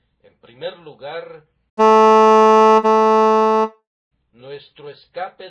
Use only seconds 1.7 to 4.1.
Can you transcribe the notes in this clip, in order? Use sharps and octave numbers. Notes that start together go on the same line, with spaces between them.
A3
A3